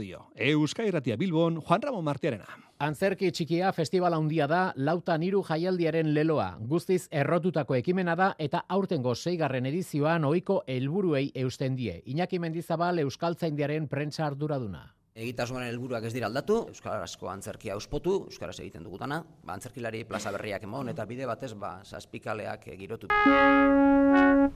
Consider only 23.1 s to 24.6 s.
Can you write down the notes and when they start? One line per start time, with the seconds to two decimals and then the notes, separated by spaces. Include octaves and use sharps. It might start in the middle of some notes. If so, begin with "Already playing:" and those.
Already playing: G#4
23.26 C#4
24.12 F#4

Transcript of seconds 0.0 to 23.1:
dio. Euska Irratia Bilbon, Juan Ramon Martiarena. Antzerki txikia festival handia da lauta niru jaialdiaren leloa. Guztiz errotutako ekimena da eta aurtengo seigarren edizioan ohiko helburuei eusten die. Iñaki Mendizabal Euskaltzaindiaren prentsa arduraduna. Egitasmoaren helburuak ez dira aldatu, euskarazko antzerkia auspotu, euskaraz egiten dugutana, ba, antzerkilari plaza berriak emon eta bide batez ba saspikaleak girotu